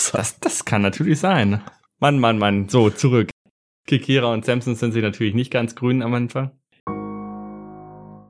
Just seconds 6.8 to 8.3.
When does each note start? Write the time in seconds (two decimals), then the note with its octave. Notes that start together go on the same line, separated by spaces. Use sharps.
6.87 G#1 G#2 D#3 A#4 A#5 C#6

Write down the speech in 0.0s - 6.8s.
sein. Das, das kann natürlich sein. Mann, Mann, Mann. So, zurück. Kikira und Samson sind sie natürlich nicht ganz grün am Anfang.